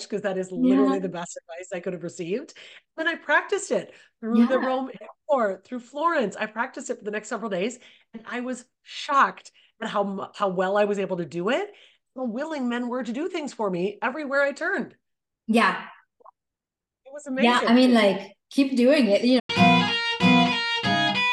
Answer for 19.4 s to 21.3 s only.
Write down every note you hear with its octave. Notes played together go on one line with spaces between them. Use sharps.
A#4
A#2 F3 B3 F4 B4
G#4
A#4
A#2 F3 B3 F4 B4
B4
A#4
C#3 G#3 D#4 G#4
B4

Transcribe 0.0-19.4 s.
because that is literally yeah. the best advice I could have received. And then I practiced it through yeah. the Rome airport, through Florence. I practiced it for the next several days. And I was shocked at how, how well I was able to do it. How willing men were to do things for me everywhere I turned. Yeah. It was amazing. Yeah. I mean, like, keep doing it. You